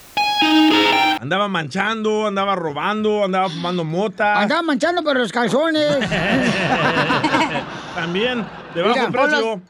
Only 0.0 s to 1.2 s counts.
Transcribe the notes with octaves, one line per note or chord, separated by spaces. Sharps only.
G#5
D#4
G#4 A#5
G5